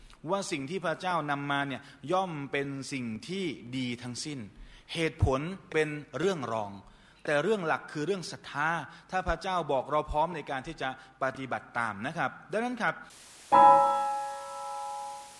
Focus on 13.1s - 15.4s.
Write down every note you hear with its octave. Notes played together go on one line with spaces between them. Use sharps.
C#5 G#5 A#5 B5 E6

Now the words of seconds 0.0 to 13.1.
ว่าสิ่งที่พระเจ้านำมาเนี่ยย่อมเป็นสิ่งที่ดีทั้งสิ้นเหตุผลเป็นเรื่องรองแต่เรื่องหลักคือเรื่องศรัทธาถ้าพระเจ้าบอกเราพร้อมในการที่จะปฏิบัติตามนะครับ ดังนั้นครับ